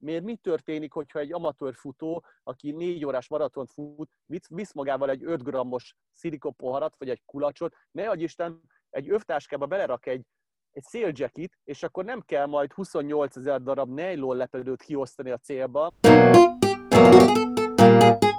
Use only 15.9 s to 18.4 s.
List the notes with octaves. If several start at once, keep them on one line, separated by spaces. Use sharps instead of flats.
E2 B2 F#3 A#3 D#4
F4
G4
E2 B2 F#3 A#3 G#4
F4
F#4
G4
G#4
A4
A4
A#2 G3 A#3 G4
G#4
G#4